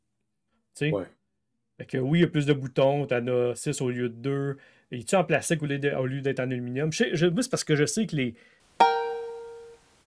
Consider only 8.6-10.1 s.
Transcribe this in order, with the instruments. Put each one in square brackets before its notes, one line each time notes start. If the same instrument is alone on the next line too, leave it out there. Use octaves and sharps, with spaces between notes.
[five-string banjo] A#4 G5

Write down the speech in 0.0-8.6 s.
Tu sais? Ouais. Fait que oui, il y a plus de boutons, t'en as 6 au lieu de 2. Il est en plastique au lieu d'être en aluminium? Je sais- je- moi, c'est parce que je sais que les,